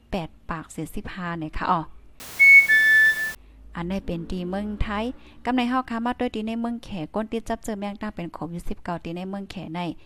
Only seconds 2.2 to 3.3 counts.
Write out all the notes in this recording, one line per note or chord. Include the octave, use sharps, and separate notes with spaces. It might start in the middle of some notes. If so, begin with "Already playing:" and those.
C#7
A6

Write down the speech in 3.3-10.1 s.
อันนี้เป็นดีเมืองไทย กำในเฮาค้ามาด้วยดีในเมืองแขก้นติดจับเจอแมงตาเป็นโควิด19ตีในเมืองแขใน